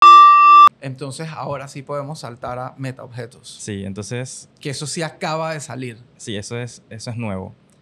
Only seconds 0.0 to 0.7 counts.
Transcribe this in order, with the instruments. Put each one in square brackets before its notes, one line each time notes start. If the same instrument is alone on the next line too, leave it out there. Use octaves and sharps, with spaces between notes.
[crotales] D6